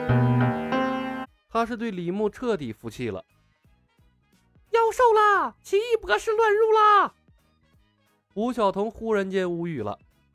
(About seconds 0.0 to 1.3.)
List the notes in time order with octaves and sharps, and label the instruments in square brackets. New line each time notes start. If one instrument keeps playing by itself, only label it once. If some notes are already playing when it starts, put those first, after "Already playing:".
Already playing: [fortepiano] D#3 B3
[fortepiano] D#2 [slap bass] B2
[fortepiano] D#2
C4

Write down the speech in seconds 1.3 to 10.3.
他是对李牧彻底服气了。妖兽啦！奇异博士乱入啦！吴晓彤忽然间无语了，